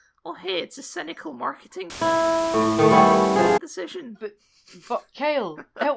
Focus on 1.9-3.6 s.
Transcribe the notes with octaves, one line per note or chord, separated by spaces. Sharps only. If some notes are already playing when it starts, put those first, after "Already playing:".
E4
A2
D#3 A3
G3 B3 C#4 E4
F3 G#4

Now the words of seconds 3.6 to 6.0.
decision. But but Kyle, it